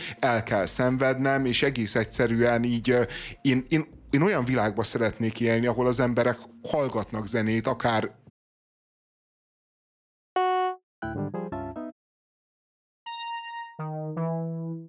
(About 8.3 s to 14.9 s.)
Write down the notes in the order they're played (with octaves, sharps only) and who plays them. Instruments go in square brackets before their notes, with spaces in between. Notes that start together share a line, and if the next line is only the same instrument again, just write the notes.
[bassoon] F#4
[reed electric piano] D2 A2 E4 G5 F#6
G#2 D3 D#3 G3 D4
F3 G3 G#4 C5
C#2 G2 C#4 F4 E5 A5
B3 D#4 E5
[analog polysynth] A#5
D#3
E3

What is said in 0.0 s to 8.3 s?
el kell szenvednem, és egész egyszerűen így én, én, én olyan világba szeretnék élni, ahol az emberek hallgatnak zenét, akár